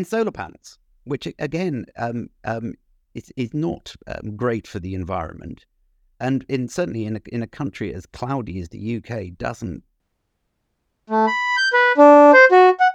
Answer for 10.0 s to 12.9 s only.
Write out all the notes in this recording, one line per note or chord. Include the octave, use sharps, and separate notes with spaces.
A3
B5
G6
B4
D4
C5
F#4
F#5